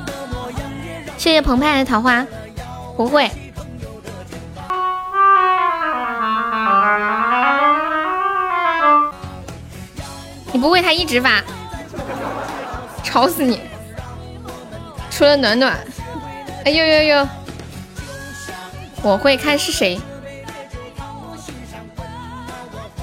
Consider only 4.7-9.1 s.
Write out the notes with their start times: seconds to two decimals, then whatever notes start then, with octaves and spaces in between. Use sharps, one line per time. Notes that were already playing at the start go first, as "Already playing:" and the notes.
Already playing: F#4
5.12 G4
5.35 F#4
5.58 F4
5.70 E4
5.82 D#4
5.93 B3
6.04 A#3
6.20 A3
6.35 A#3
6.51 A3
6.66 G3
6.81 G#3
6.96 G#3
7.09 A3
7.20 A#3
7.31 B3
7.43 C#4
7.58 D4
7.73 D#4
7.83 E4
7.89 D#4
8.04 F#4
8.20 G4
8.35 F#4
8.50 F4
8.65 E4
8.81 D4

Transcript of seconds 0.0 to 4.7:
谢谢澎湃的桃花，不会，